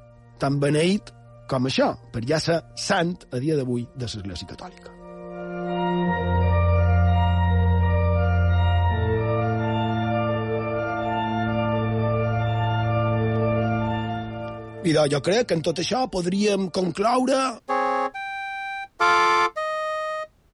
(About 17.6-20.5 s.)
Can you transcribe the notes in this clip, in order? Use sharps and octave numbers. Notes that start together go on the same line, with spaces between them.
C4 G#4 C#5
G5
F4 A4 F5 D6
D#5